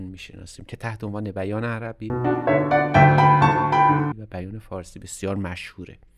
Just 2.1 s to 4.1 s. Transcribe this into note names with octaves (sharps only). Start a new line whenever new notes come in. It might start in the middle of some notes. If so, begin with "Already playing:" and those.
Already playing: B2
D4 F#4
D3 C#5 E5
D5 F#5
D2 E5 G5
G5 B5
D2 A5 C#6
G5 B5
D3